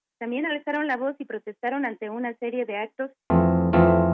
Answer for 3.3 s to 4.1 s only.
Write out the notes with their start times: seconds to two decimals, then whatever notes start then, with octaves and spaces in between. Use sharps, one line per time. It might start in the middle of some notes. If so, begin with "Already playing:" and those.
Already playing: F2 E3 A3 C4 F4
3.73 F2 E3 A3 C4 F4